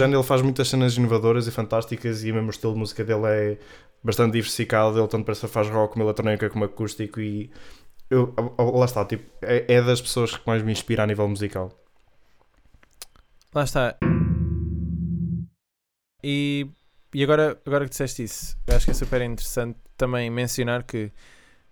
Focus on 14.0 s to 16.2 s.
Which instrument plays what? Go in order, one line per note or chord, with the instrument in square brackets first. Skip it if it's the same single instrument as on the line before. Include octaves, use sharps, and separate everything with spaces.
[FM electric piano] D#2 G#2 B2 E3 F3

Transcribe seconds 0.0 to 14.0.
género, ele faz muitas cenas inovadoras e fantásticas e mesmo o estilo de música dele é bastante diversificado. Ele tanto parece que faz rock como eletrónica como acústico e eu, lá está, tipo, é, é das pessoas que mais me inspira a nível musical. Lá está.